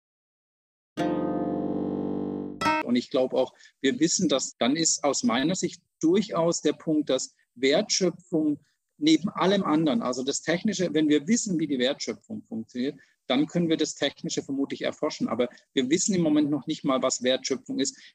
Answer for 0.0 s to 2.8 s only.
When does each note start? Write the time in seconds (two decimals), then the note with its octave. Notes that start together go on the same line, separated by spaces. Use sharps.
0.97 G1 F3 D#4
2.61 D#4 E5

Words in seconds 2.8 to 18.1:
Und ich glaube auch, wir wissen, dass dann ist aus meiner Sicht durchaus der Punkt, dass Wertschöpfung neben allem anderen, also das Technische, wenn wir wissen, wie die Wertschöpfung funktioniert, dann können wir das Technische vermutlich erforschen. Aber wir wissen im Moment noch nicht mal, was Wertschöpfung ist.